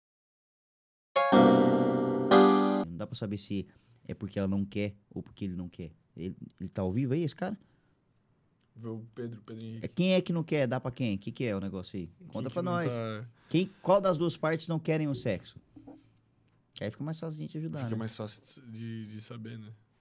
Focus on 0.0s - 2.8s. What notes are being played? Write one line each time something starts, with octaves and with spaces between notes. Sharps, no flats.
C#5 F5 G#5
C2 G2 B2 A#3
G3 B3 D4 F4 G4 G#4